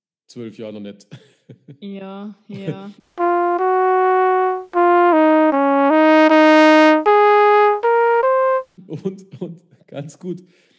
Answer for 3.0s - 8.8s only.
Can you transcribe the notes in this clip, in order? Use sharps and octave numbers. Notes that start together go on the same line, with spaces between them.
F4
F#4
F4
D#4
C#4
D#4
D#4
G#4
A#4
C5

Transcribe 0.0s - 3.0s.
zwölf Jahre noch nicht. Ja, ja.